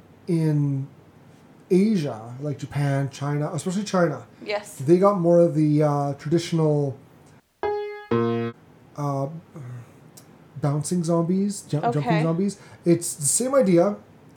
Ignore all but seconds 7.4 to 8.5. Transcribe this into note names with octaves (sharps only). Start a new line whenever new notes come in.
G#4
A#2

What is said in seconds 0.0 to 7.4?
in Asia, like Japan, China, especially China. yes, They got more of the uh, traditional